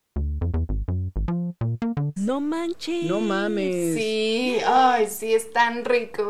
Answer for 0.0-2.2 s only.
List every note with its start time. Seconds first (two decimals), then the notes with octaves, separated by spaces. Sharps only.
0.16 D2
0.41 F2
0.54 E2
0.69 G#1
0.88 F#2
1.16 G#1
1.28 F3
1.61 A#2
1.82 A#3
1.97 D3